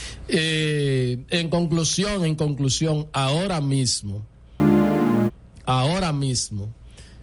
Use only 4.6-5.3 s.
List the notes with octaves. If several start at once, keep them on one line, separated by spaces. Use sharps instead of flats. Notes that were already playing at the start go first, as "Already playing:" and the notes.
Already playing: D#2 D3 G#3 D4 F4
A#2 G#3